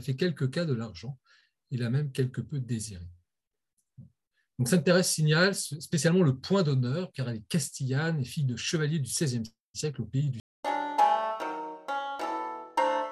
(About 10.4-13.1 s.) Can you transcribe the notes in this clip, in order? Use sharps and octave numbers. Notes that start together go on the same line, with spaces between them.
F#3 G#3 C#4 D4
G3 A3 G#5 A5
D#3 F#3
C#4
B2 E3 A4
A3 D4 C5 A#5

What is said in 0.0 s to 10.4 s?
fait quelques cas de l'argent et l'a même quelque peu désiré. Donc Sainte Thérèse signale spécialement le point d'honneur, car elle est castillane et fille de chevalier du XVIe siècle au pays du